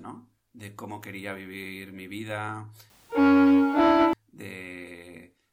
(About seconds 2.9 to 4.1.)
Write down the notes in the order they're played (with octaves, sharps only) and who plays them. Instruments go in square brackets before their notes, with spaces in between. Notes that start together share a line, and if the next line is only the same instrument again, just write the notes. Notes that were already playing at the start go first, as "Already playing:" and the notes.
[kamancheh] C#4 A#4
D4 E4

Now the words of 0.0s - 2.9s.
¿no? De cómo quería vivir mi vida,